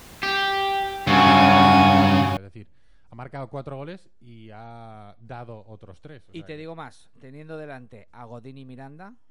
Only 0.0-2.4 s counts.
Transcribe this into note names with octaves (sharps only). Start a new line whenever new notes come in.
G4
G2 C#3 F#3 F#4 G#5